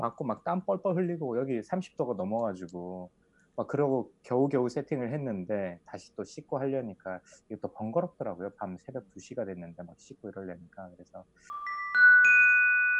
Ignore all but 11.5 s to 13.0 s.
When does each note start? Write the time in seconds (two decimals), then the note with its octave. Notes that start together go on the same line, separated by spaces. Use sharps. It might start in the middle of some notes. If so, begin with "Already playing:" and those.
Already playing: D6
11.67 B6
11.95 F#6
12.25 D#7